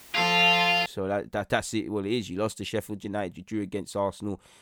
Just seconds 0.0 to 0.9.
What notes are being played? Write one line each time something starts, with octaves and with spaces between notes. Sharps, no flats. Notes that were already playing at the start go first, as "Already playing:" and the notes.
F3 F4 A4